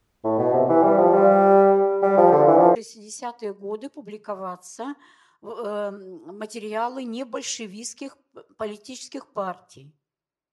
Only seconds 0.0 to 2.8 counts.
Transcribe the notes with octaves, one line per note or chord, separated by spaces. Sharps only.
A2
B2
C3
E3
G3
F3
G3
G3
F3
D3
E3
F3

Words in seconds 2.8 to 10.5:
60-е годы публиковаться Эм, материалы небольшевистских политических партий.